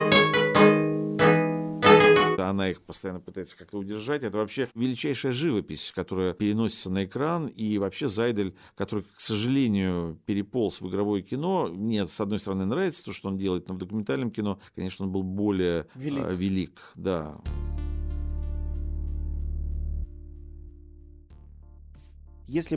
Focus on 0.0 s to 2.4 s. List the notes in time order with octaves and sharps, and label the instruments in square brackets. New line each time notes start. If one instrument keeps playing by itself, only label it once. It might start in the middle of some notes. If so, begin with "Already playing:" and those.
Already playing: [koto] D#3 G#3 D#4 D#5
C#5
B4
D#3 G#3 D#4
E3 B3 D#4
E3 B3 D#4 A4
G#4
F#4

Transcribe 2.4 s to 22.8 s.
она их постоянно пытается как-то удержать. Это вообще величайшая живопись, которая переносится на экран. И вообще Зайдель, который, к сожалению, переполз в игровое кино, мне, с одной стороны, нравится то, что он делает, но в документальном кино, конечно, он был более велик. велик да. Если